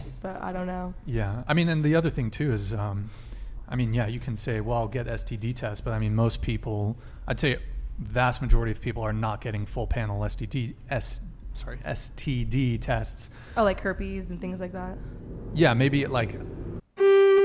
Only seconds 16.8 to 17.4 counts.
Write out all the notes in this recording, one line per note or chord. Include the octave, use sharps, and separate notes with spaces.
G4